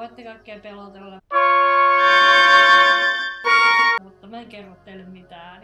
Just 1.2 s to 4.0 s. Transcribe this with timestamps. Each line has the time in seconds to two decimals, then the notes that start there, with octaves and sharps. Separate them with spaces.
1.34 F4 C#5 C#6
2.01 G6 A6
3.46 A#4 C#6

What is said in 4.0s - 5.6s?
mutta mä en kerro teille mitään.